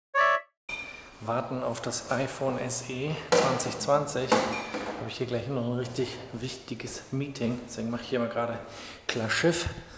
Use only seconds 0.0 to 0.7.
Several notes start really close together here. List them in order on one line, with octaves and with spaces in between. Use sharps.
C#5 D5 E5